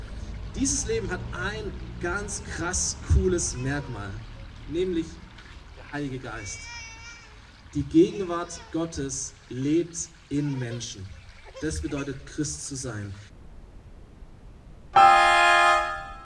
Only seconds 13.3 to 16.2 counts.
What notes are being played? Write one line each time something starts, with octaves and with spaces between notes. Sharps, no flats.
F4 D#5 G5 G#5 E6